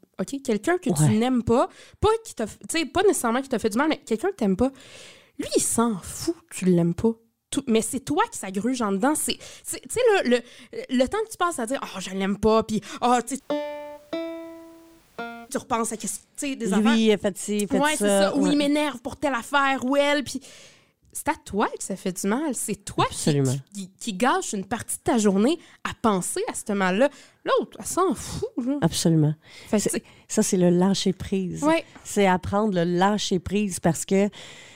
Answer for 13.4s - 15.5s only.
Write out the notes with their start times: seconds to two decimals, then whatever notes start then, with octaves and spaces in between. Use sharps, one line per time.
13.50 D4
14.13 E4
15.19 A#3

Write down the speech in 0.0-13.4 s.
OK? Quelqu'un que tu n'aimes pas, pas qui t'a, pas nécessairement qui t'a fait du mal, mais quelqu'un que t'aimes pas, lui, il s'en fout que tu l'aimes pas. Tout- mais c'est toi qui s'agruge en dedans. C'est, tu sais, le, le, le temps que tu passes à dire, oh, je l'aime pas, puis, oh, tu sais,